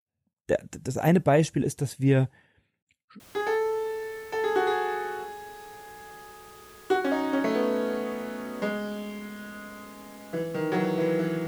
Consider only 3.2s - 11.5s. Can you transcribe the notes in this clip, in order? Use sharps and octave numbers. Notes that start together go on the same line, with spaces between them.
G#4
A4
A4
G#4
F#4
G#4
F#4
C#4
D#4
C#4
A3
B3
G#3
E3
D#3
F#3
E3
E3
E3